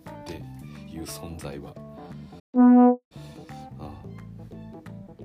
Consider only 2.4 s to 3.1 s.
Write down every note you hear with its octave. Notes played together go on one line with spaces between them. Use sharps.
B3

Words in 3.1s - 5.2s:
ああ。